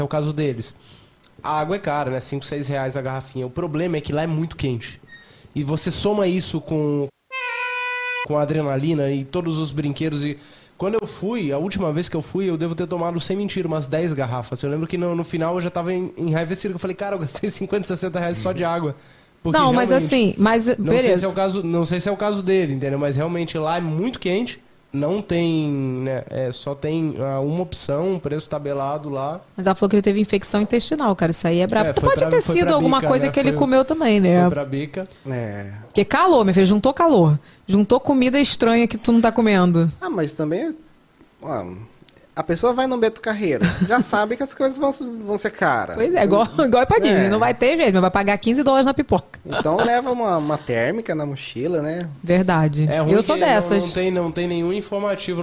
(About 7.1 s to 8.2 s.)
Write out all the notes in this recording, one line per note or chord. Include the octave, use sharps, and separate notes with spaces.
C5
B4
A#4
B4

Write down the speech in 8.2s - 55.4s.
com a adrenalina e todos os brinquedos e. Quando eu fui, a última vez que eu fui, eu devo ter tomado, sem mentira, umas 10 garrafas. Eu lembro que no, no final eu já tava en- enraivecido. Eu falei, cara, eu gastei 50, 60 reais só de água. Porque Não, mas assim, mas não sei, beleza. se é o caso, não sei se é o caso dele, entendeu? Mas realmente lá é muito quente. Não tem, né? É, só tem ah, uma opção, um preço tabelado lá. Mas ela falou que ele teve infecção intestinal, cara. Isso aí é brabo. É, Pode pra- ter sido alguma bica, coisa né? que ele Foi- comeu também, né? Foi pra bica. É. Porque calor, meu filho, juntou calor. Juntou comida estranha que tu não tá comendo. Ah, mas também. ó, a pessoa vai no Beto Carreiro, já sabe que as coisas vão, vão ser caras. Pois é, igual, igual é pra Disney. É. Não vai ter jeito, mas vai pagar 15 dólares na pipoca. Então leva uma, uma térmica na mochila, né? Verdade. É ruim eu sou que não- dessas. Não, tem, não tem nenhum informativo,